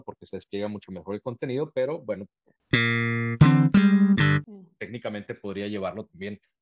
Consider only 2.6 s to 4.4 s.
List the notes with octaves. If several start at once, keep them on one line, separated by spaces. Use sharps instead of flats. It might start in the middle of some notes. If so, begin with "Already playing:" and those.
A#2
D3 E3 G3 C4
G3 G#3
G2 D3